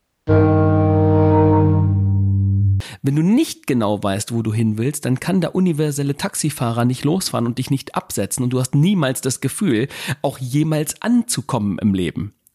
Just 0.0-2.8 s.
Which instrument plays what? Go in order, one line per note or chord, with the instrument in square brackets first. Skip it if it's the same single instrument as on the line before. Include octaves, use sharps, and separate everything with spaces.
[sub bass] G2 [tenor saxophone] D#3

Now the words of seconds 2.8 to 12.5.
Wenn du nicht genau weißt, wo du hin willst, dann kann der universelle Taxifahrer nicht losfahren und dich nicht absetzen und du hast niemals das Gefühl, auch jemals anzukommen im Leben.